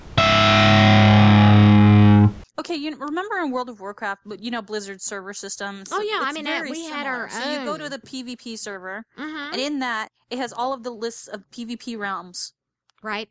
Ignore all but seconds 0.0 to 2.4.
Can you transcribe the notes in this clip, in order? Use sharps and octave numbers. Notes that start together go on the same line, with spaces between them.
G#2 E5